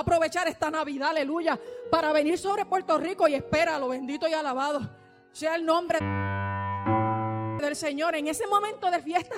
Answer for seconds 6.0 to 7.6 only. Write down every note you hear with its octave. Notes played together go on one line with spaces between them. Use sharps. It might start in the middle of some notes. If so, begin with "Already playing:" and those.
Already playing: G2
A2